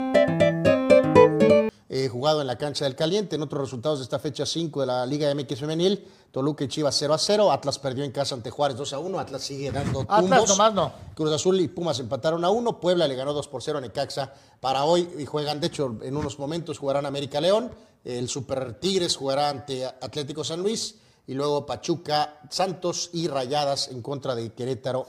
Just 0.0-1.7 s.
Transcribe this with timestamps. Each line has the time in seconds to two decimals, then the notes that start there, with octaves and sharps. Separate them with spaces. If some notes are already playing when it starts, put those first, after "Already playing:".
Already playing: C4
0.14 D5 E5
0.28 E3
0.40 D5 E5
0.65 C4 C#5 D#5
0.90 C5 D5
1.04 D#3
1.15 A4 B4
1.40 A3 C#5
1.50 D5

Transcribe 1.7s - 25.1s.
eh, jugado en la cancha del Caliente. En otros resultados de esta fecha 5 de la Liga MX Femenil, Toluca y Chivas 0 a 0, Atlas perdió en casa ante Juárez 2 a 1, Atlas sigue dando Atlas tumbos. nomás no. Cruz Azul y Pumas empataron a 1, Puebla le ganó 2 por 0 a Necaxa para hoy y juegan, de hecho, en unos momentos jugarán América León, el Super Tigres jugará ante Atlético San Luis y luego Pachuca, Santos y Rayadas en contra de Querétaro.